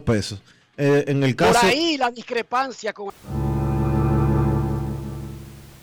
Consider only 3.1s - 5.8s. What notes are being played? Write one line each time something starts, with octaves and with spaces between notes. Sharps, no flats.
C#2 A2